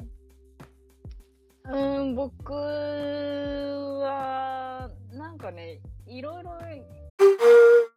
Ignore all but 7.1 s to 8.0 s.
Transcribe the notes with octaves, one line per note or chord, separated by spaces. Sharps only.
G4
A#4